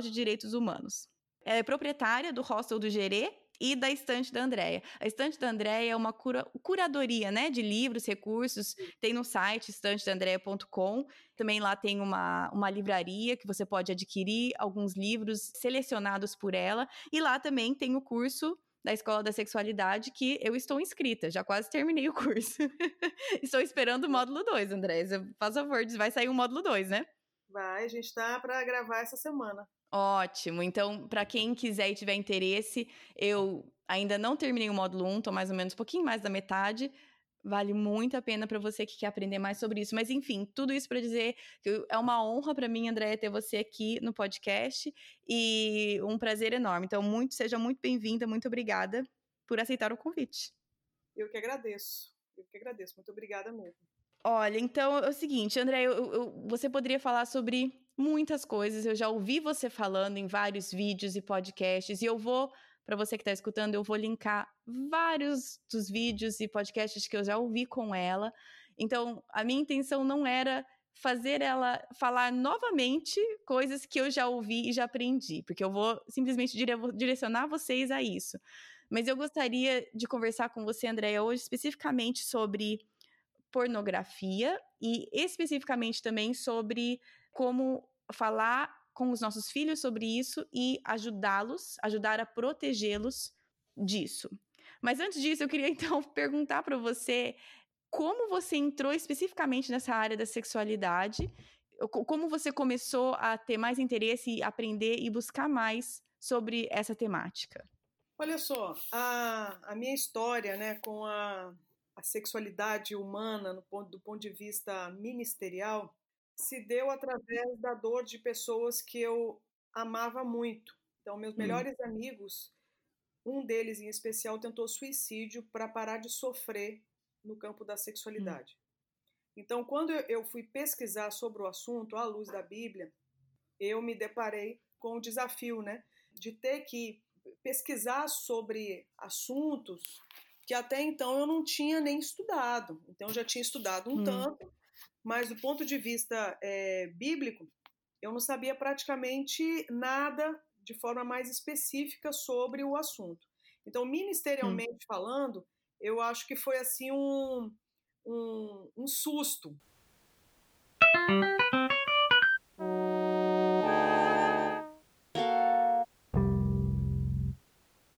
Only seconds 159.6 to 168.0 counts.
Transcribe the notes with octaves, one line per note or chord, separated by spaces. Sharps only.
E5
F4
G3
G4
B4
C4
C#5
D5
B4
G6
F#3 D#4
D2 G#4 G5 A5
A#3 F#4 A4 F5
F1 C2 G3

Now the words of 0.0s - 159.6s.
de Direitos Humanos. Ela é proprietária do Hostel do Gerê e da Estante da Andréia. A Estante da Andréia é uma cura, curadoria né, de livros, recursos, tem no site estantedaandreia.com. Também lá tem uma, uma livraria que você pode adquirir alguns livros selecionados por ela. E lá também tem o curso da Escola da Sexualidade, que eu estou inscrita, já quase terminei o curso. estou esperando o módulo 2, André. Faz favor, vai sair o módulo 2, né? Vai, a gente está para gravar essa semana. Ótimo. Então, para quem quiser e tiver interesse, eu ainda não terminei o módulo 1, estou mais ou menos um pouquinho mais da metade. Vale muito a pena para você que quer aprender mais sobre isso. Mas, enfim, tudo isso para dizer que é uma honra para mim, Andréia, ter você aqui no podcast e um prazer enorme. Então, muito, seja muito bem-vinda, muito obrigada por aceitar o convite. Eu que agradeço. Eu que agradeço. Muito obrigada mesmo. Olha, então é o seguinte, André, eu, eu, você poderia falar sobre muitas coisas. Eu já ouvi você falando em vários vídeos e podcasts, e eu vou, para você que está escutando, eu vou linkar vários dos vídeos e podcasts que eu já ouvi com ela. Então, a minha intenção não era fazer ela falar novamente coisas que eu já ouvi e já aprendi, porque eu vou simplesmente dire direcionar vocês a isso. Mas eu gostaria de conversar com você, Andréia, hoje especificamente sobre pornografia e especificamente também sobre como falar com os nossos filhos sobre isso e ajudá-los, ajudar a protegê-los disso. Mas antes disso, eu queria então perguntar para você como você entrou especificamente nessa área da sexualidade, como você começou a ter mais interesse, aprender e buscar mais sobre essa temática. Olha só, a, a minha história né, com a a sexualidade humana no ponto, do ponto de vista ministerial se deu através da dor de pessoas que eu amava muito. Então, meus hum. melhores hum. amigos, um deles em especial tentou suicídio para parar de sofrer no campo da sexualidade. Hum. Então, quando eu fui pesquisar sobre o assunto à luz da Bíblia, eu me deparei com o desafio, né, de ter que pesquisar sobre assuntos que até então eu não tinha nem estudado. Então, eu já tinha estudado um hum. tanto, mas do ponto de vista é, bíblico, eu não sabia praticamente nada de forma mais específica sobre o assunto. Então, ministerialmente hum. falando, eu acho que foi assim um, um, um susto,